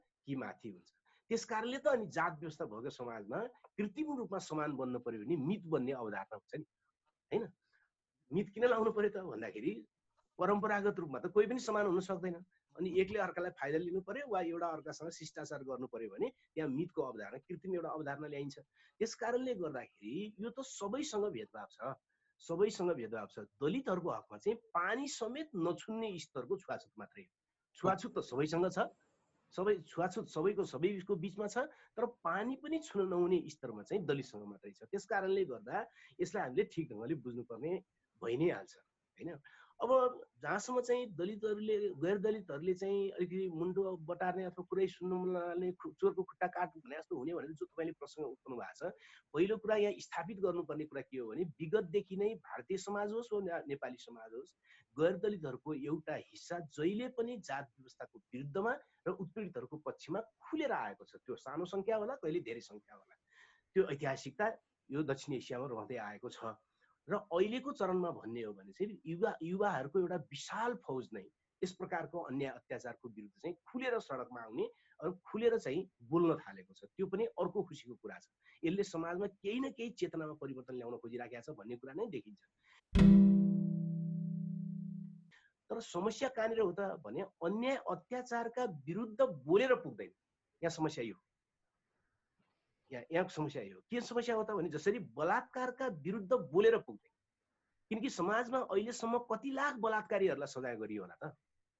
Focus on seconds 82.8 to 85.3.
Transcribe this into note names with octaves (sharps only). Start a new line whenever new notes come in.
E3 G3